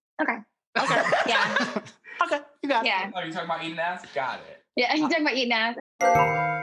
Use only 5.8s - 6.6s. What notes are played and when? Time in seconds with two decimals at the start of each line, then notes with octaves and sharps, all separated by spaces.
6.01 A#3 D4 G4 B4 C5 F5 G6 C7
6.15 D#3 A#4 B5 C#7
6.33 F5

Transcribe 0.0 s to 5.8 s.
okay. Okay. Yeah. okay. You got it. Yeah. Oh, you talking about eating ass? Got it. Yeah. You talking about eating ass?